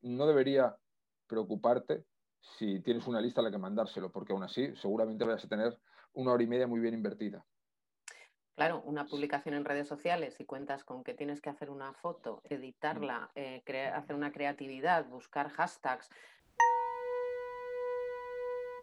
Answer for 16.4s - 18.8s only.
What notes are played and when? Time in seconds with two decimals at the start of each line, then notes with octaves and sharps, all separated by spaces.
16.60 B4 A#5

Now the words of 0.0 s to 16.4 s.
No debería preocuparte si tienes una lista a la que mandárselo, porque aún así seguramente vayas a tener una hora y media muy bien invertida. Claro, una publicación en redes sociales y cuentas con que tienes que hacer una foto, editarla, mm. eh, hacer una creatividad, buscar hashtags,